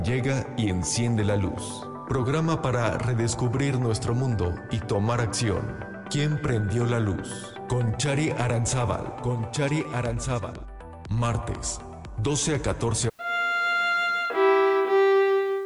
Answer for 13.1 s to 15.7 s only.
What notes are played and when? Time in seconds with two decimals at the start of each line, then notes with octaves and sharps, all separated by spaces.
13.23 F5
14.33 E4 G4
14.87 G4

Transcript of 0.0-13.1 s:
llega y enciende la luz. Programa para redescubrir nuestro mundo y tomar acción. ¿Quién prendió la luz? Con Chari Aranzábal. Con Chari Aranzábal. Martes, 12 a 14